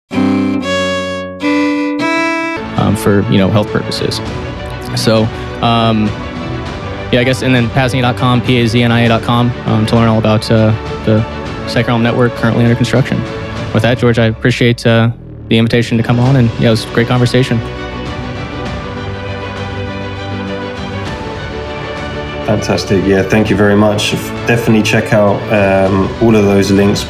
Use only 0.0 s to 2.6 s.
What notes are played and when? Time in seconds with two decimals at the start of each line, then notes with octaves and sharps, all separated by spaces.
0.12 G2 C4
0.62 F#2 C#5
1.41 D4 B4
1.99 E4